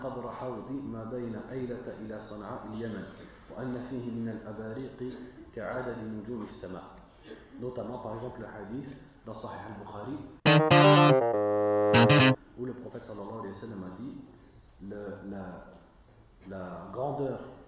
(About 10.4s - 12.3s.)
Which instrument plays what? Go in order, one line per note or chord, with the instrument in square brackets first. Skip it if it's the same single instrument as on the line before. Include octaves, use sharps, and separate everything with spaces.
[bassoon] D3 [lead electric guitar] D#3
[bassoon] D#3
[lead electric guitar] D3 [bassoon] F3
[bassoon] G3
F3
C3
A#2
G#2
[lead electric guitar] A#2
D3
C3